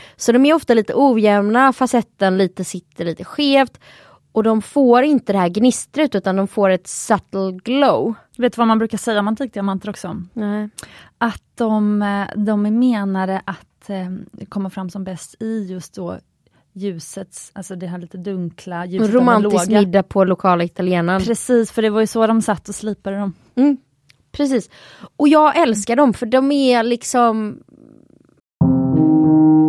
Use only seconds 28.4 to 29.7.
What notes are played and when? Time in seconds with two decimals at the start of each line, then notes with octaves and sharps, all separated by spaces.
28.61 C3
28.92 D#3
29.24 D#3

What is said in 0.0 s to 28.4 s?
Så de är ofta lite ojämna, facetten lite sitter lite skevt. Och de får inte det här gnistret utan de får ett subtle glow. Vet du vad man brukar säga om antikdiamanter också? Nej. Att de, eh, de är menade att eh, komma fram som bäst i just då ljusets, alltså det här lite dunkla ljuset. Romantisk middag på lokala italienaren. Precis, för det var ju så de satt och slipade dem. Mm, precis. Och jag älskar dem för de är liksom